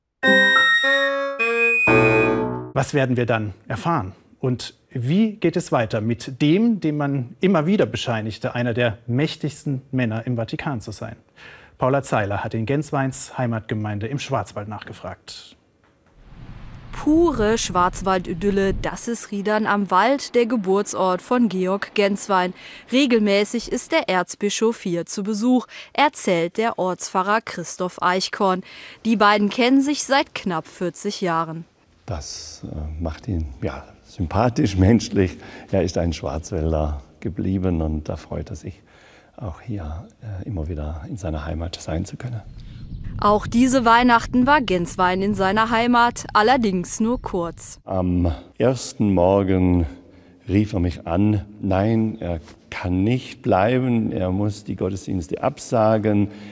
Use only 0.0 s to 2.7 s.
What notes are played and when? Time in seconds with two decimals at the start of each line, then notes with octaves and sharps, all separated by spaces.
0.23 G3 C4 C5 A#6
0.56 E6
0.84 C#4
1.39 A#3 D#7
1.87 B1 A2